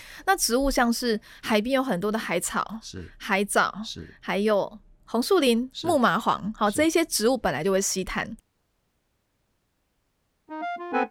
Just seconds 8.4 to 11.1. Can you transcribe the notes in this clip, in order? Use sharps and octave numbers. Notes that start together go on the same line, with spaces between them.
D#4
F5
F4
B3 C4 A4 B4 G#5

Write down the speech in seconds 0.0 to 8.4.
那植物像是海边有很多的海草，是海藻，是还有。红树林、木麻黄，好，这一些植物本来就会吸碳，